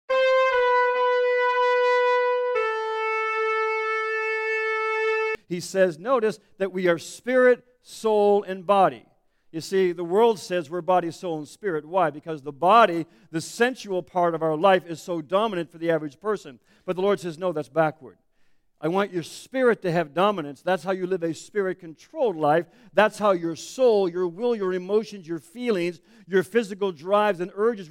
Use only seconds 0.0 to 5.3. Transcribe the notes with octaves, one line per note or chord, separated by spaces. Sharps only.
C5
B4
B4
A4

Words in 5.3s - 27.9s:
He says, notice that we are spirit, soul, and body. You see, the world says we're body, soul, and spirit. Why? Because the body, the sensual part of our life, is so dominant for the average person. But the Lord says, no, that's backward. I want your spirit to have dominance. That's how you live a spirit controlled life. That's how your soul, your will, your emotions, your feelings, your physical drives and urges,